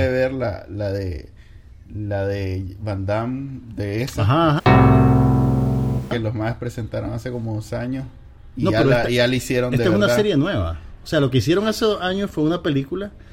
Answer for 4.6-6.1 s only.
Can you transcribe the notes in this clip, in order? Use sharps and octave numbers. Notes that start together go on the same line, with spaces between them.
C2 A2 C3 F#4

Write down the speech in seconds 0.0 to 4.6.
de ver la, la de la de Van Damme, de esa, Ajá, ajá.